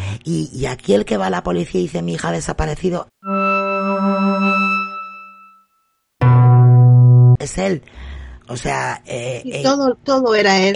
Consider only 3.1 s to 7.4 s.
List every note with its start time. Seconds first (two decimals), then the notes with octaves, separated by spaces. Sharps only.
3.25 G3 E6
6.21 B2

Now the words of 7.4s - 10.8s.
es él. O sea, eh, Y eh, todo, todo era él.